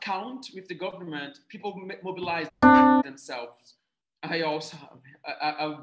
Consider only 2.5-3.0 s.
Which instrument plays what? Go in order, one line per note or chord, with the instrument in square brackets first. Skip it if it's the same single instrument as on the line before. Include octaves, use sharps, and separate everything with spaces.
[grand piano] C4 [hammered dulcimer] D4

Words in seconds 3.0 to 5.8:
themselves. I also, I, I'll